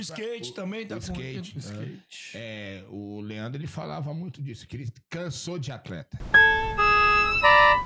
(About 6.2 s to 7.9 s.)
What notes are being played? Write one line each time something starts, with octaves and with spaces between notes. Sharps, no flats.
A4 G#6
G#4 E6
D5 A#5 B5